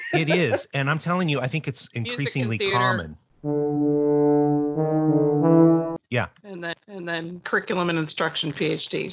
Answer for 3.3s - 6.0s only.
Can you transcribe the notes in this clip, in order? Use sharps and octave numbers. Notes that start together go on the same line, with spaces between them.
D3
D3
D#3
D3
E3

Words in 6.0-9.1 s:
Yeah, and then and then curriculum and instruction PhD.